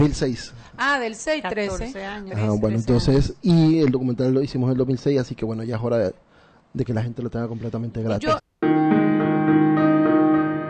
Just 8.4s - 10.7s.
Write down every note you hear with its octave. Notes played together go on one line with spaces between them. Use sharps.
D#3
G#3
D#3
D#3
D#4
D#3
D#4